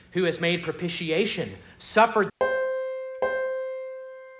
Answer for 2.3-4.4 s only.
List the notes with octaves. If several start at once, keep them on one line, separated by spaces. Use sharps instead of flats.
C5
C5